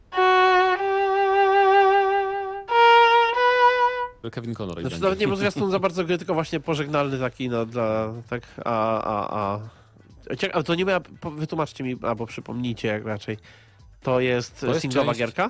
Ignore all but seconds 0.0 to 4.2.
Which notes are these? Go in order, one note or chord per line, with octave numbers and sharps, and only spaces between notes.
F#4
G4
A#4
B4